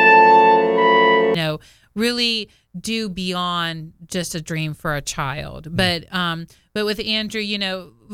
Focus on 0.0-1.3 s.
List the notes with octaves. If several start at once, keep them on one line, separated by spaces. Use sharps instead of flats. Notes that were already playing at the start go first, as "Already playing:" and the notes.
Already playing: F#2 F3 A3 A5
B5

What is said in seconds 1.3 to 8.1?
know, really do beyond just a dream for a child. But um but with Andrew, you know,